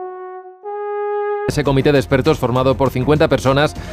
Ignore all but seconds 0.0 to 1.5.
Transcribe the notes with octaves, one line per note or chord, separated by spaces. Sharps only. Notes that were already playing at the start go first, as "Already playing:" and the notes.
Already playing: F#4
G#4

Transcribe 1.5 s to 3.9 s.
ese comité de expertos formado por 50 personas